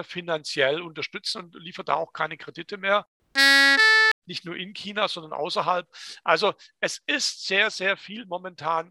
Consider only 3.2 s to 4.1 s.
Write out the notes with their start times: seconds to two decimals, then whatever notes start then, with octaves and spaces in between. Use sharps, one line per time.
3.38 C#4
3.77 A4